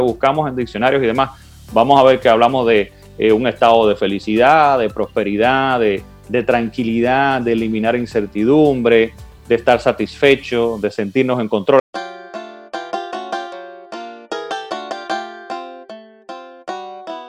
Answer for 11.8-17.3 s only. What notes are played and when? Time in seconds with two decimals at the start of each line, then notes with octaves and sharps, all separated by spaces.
11.94 F#3 F4 G4
12.34 A3 D4 F4
12.73 E3 F4 G4
12.93 F4 G4
13.13 A3 C#4 F4 F#4
13.32 F4 G4
13.52 F#3
13.92 A#3 D4 F4
14.32 E3 G#4 A#4
14.51 G4 A4
14.71 A3 D4 F4 F#4
14.91 F4 G4
15.10 A3 F4 G4
15.50 C4 F4
15.89 A3
16.29 C4 F4
16.68 G3 F#4
17.07 B3 E4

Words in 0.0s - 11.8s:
buscamos en diccionarios y demás, vamos a ver que hablamos de eh, un estado de felicidad, de prosperidad, de, de tranquilidad, de eliminar incertidumbre, de estar satisfecho, de sentirnos en control.